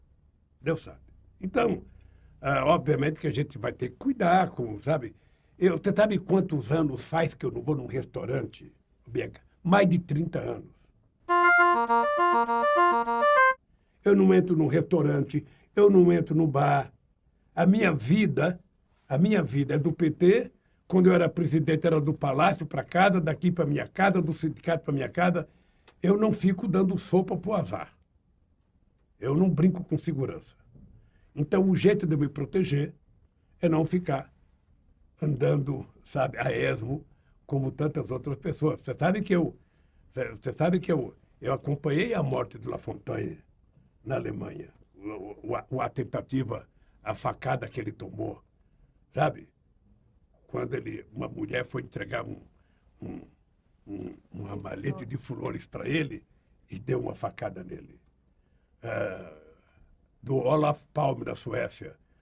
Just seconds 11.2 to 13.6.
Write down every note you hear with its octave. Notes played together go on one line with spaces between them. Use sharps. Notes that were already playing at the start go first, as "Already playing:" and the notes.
F4
F5
F4
A#3
A#3
D5
F4
A#3
A#3
D5
F4
A#3
A#3
D5
C5